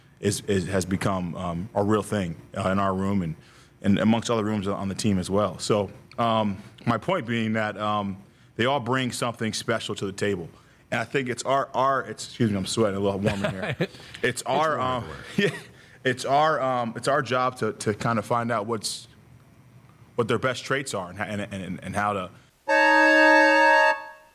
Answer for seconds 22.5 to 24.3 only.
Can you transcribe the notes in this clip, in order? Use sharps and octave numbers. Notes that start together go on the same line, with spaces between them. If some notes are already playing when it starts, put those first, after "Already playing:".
D#4 C#5 A5 A#5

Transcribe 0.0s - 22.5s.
is, is has become um, a real thing uh, in our room and and amongst other rooms on the team as well. So um, my point being that um, they all bring something special to the table. And I think it's our, our it's, excuse me, I'm sweating a little warm in here. It's, it's our, um, yeah, it's our um, it's our job to, to kind of find out what's what their best traits are and, and, and, and how to